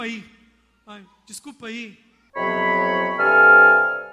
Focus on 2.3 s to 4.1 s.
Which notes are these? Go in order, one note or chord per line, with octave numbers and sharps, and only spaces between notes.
F2 C3 F#3 B3 C#5 B5
G2 C3 A4 G#5 F6